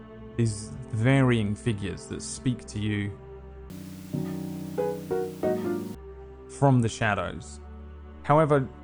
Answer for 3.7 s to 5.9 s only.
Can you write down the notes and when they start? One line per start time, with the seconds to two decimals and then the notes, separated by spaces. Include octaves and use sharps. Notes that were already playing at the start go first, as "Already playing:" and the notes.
Already playing: F#2 D#3 F#3 D4
4.13 F#2 D#3 F#3 D4 F#4
4.78 G#4 B4
5.11 F#4 A#4
5.43 G#2 F#3 A#3 D#4 F#4
5.64 D4 F4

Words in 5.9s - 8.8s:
from the shadows. However,